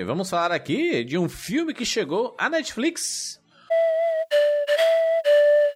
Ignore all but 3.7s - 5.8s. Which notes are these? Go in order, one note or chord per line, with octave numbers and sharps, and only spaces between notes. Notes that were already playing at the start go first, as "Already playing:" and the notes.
Already playing: E5
D5
D5
E5
D5